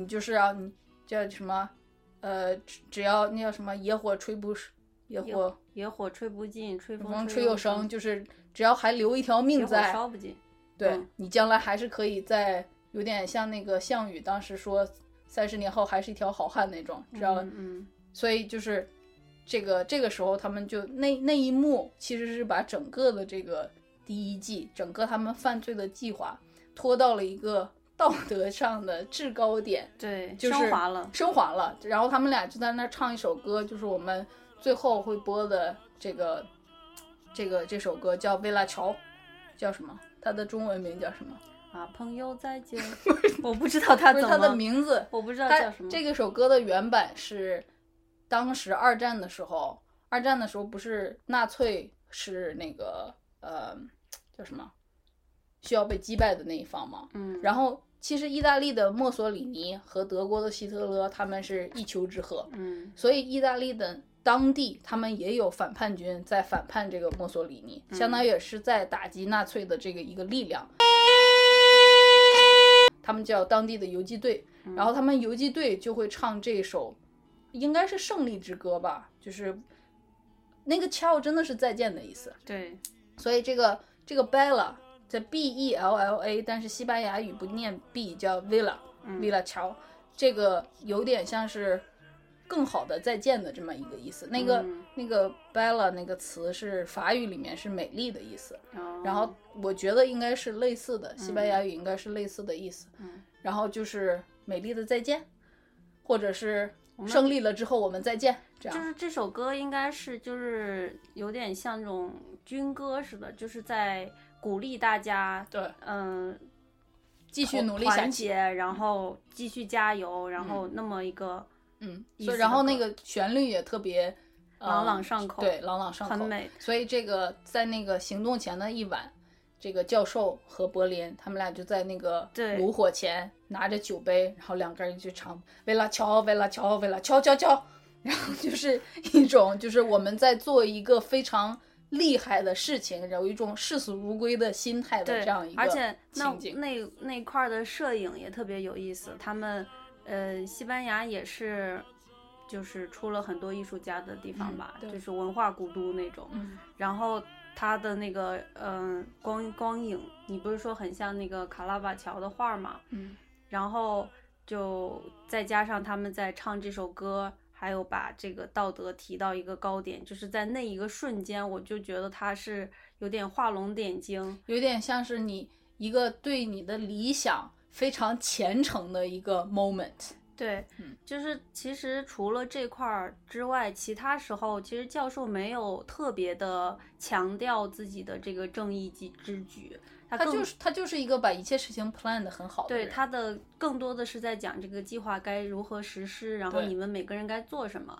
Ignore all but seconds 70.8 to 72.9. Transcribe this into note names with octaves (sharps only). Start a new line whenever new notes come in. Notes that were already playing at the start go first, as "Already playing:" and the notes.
Already playing: A#4
B4
B4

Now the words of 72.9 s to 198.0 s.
他们叫当地的游击队，然后他们游击队就会唱这首，应该是胜利之歌吧，就是 那个 ciao 真的是再见的意思。对，所以这个这个 Bella 在 B E L L A，但是西班牙语不念 B，叫 Villa、Villa 桥，这个有点像是更好的再见的这么一个意思。那个、嗯那个 Bella 那个词是法语里面是美丽的意思，然然后我觉得应该是类似的，西班牙语应该是类似的意思。嗯然后就是美丽的再见，或者是胜利了之后我们再见，这样。就是这首歌应该是就是有点像那种军歌似的，就是在鼓励大家，对，嗯，继续努力下去。然后继续加油，然后那么一个嗯，所以然后那个旋律也特别、呃朗朗上口对，朗朗上口，很美。所以这个在那个行动前的一晚，这个教授和柏林他们俩就在那个炉火前拿着酒杯，然后两个人就唱“为了乔，为了乔，为了乔乔乔”，然后就是一种就是我们在做一个非常厉害的事情，有一种视死如归的心态的这样一，个而且那那那块儿的摄影也特别有意思。他们呃，西班牙也是，就是出了很多艺术家的地方嗯吧，对就是文化古都那种。嗯然后它的那个嗯、光光影，你不是说很像那个卡拉瓦乔的画吗？嗯然后就再加上他们在唱这首歌，还有把这个道德提到一个高点，就是在那一个瞬间，我就觉得他是有点画龙点睛。有点像是你 一个对你的理想非常虔诚的一个 moment。对嗯，就是其实除了这块儿之外，其他时候其实教授没有特别的强调自己的这个正义及之举，他他就是他就是一个把一切事情 plan 的很好的对他的更多的是在讲这个计划该如何实施，然后你们每个人该做什么。